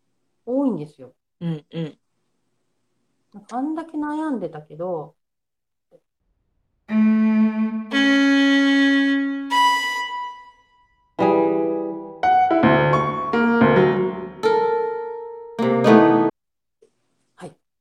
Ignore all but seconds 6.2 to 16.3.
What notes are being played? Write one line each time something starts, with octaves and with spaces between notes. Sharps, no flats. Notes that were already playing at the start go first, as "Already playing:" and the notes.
A3
C#4
B5
E3 G3 G#4
F#5
E4
D2
C#6
A#3
D2
F#3
A4 A#4
C3 A#3
E3 A3 B3 D#4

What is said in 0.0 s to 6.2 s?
多いんですよ。うん。うん。なんかあんだけ悩んでたけど、